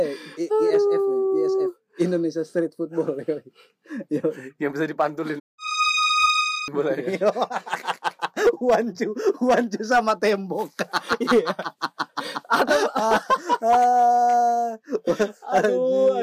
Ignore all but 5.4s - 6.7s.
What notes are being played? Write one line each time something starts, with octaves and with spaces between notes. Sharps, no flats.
D#6